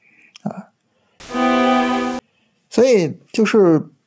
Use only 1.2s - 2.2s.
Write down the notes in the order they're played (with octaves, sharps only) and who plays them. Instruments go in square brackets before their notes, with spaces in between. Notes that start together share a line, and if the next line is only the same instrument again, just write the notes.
[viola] B3 [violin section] E4 G4 C5 G5